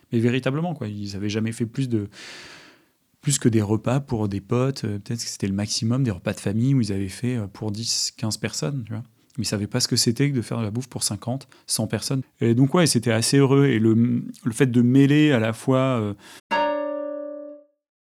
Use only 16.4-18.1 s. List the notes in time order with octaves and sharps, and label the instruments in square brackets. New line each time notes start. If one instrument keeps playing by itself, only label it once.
[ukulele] D4 C#5 A#5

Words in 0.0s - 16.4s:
Mais véritablement, quoi. Ils n'avaient jamais fait plus de plus que des repas pour des potes. Euh, peut-être que c'était le maximum des repas de famille où ils avaient fait euh, pour 10, 15 personnes, tu vois mais ils savaient pas ce que c'était que de faire de la bouffe pour 50, 100 personnes. Et donc ouais, c'était assez heureux. Et le, le, fait de mêler à la fois euh,